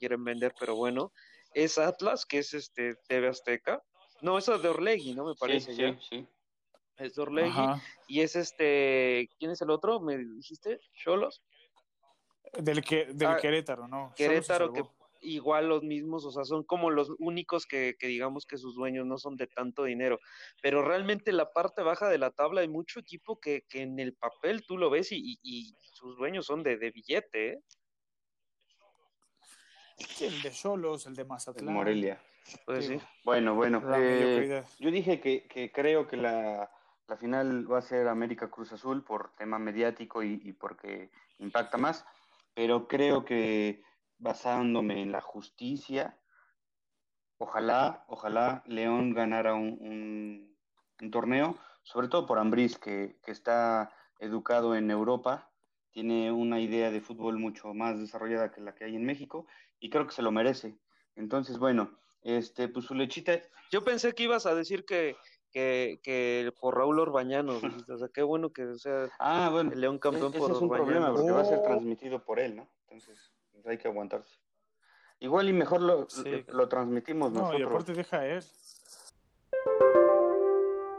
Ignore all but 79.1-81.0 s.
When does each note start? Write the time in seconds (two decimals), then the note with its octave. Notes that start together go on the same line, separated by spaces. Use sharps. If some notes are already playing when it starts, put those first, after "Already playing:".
79.53 C5
79.66 A4 C5
79.81 G4 C5
79.95 F4 D5
80.08 G4
80.20 F4
80.32 G4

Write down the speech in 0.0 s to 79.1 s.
quieren vender, pero bueno, es Atlas, que es este TV Azteca. No, eso es de Orlegui, ¿no? Me Sí, parece sí, ya. sí. Es de Orlegui. Ajá. Y es este, ¿quién es el otro? ¿Me dijiste? ¿Cholos? Del, que, del Ah, Querétaro, ¿no? Querétaro, que igual los mismos, o sea, son como los únicos que, que digamos que sus dueños no son de tanto dinero, pero realmente la parte baja de la tabla hay mucho equipo que, que en el papel tú lo ves y, y- y sus dueños son de, de billete, ¿eh? El de Cholos, el de El Mazatlán. Morelia. Pues sí. Bueno, bueno, eh, yo dije que, que creo que la, la final va a ser América Cruz Azul por tema mediático y, porque impacta más, pero creo que basándome en la justicia, ojalá, ojalá León ganara un torneo, sobre todo por Ambriz, que, que está educado en Europa, tiene una idea de fútbol mucho más desarrollada que la que hay en México, y creo que se lo merece. Entonces, bueno, este, pues su lechita, Yo pensé que ibas a decir que, que, que por Raúl Orbañanos, o sea, qué bueno que sea Ah, bueno, el León campeón ese por es un Orbañanos. problema porque va a ser Oh. transmitido por él, ¿no? Entonces, hay que aguantarse. Igual y mejor lo, Sí. lo, lo transmitimos No, y nosotros. aparte deja él.